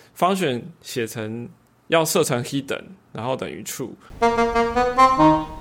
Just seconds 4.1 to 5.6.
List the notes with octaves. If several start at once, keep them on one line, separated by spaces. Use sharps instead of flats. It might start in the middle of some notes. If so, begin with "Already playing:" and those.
A#3
A#3
A#3
B3
C4
D#3 D#4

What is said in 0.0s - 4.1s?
function 写成 要设成 hidden，然后等于 true。